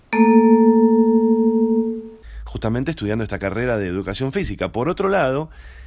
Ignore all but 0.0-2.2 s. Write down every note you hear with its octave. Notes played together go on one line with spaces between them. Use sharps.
A3 A#3 A4